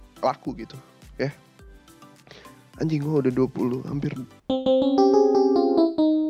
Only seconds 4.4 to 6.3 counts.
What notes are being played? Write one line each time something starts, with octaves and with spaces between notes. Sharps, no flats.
C4
C4
C#4
G4
G#4
G4
F4
E4
D#4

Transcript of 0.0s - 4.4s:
laku gitu ya. Anjing gue udah 20 hampir